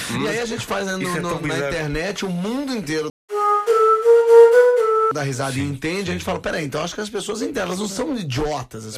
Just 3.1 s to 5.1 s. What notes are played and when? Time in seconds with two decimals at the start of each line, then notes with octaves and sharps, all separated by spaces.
3.31 G#4
3.67 A#4
3.71 A4
4.03 A#4
4.27 A#4
4.52 B4
4.76 A#4
4.80 A4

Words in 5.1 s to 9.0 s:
dá risada e entende. A gente fala, peraí, então acho que as pessoas entendem, elas não são idiotas, as